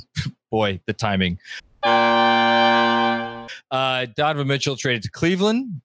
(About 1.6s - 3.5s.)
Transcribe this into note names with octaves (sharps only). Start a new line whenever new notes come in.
A#2 D5 G5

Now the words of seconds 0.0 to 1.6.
boy, the timing.